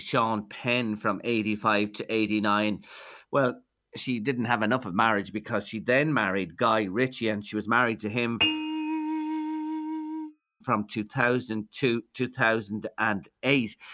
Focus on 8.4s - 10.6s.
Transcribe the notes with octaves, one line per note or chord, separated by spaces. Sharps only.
D#4 D#7 F7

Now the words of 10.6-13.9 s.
from 2000 to 2008.